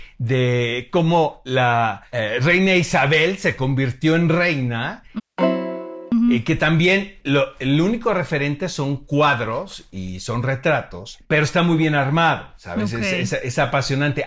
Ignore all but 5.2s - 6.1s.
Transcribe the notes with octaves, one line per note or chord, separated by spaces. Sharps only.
F#3 C4 E4